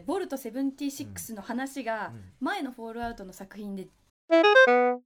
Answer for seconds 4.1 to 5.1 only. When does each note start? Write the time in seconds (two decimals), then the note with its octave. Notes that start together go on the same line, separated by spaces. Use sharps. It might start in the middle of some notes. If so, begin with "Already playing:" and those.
4.31 E4
4.43 G#4
4.55 C5
4.67 B3